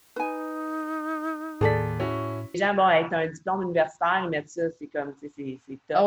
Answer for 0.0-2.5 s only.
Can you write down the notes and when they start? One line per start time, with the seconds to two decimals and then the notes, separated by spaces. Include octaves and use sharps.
0.16 D#4 B4 G#5
1.61 D#2 A2 G#4 A4 D5 B6
2.00 C#4 E4 F#4